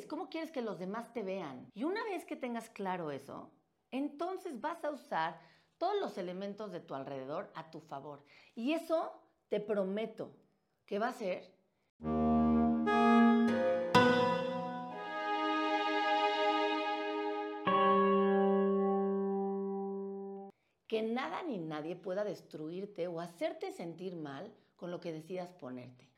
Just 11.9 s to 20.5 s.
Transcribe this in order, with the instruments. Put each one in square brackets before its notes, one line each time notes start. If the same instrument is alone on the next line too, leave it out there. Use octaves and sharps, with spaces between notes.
[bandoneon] D#2 [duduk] A#3
[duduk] A#3 [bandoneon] G#4
[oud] F3 D#4 B4
[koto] B3
[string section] D#4 G#4
[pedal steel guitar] G3 C#5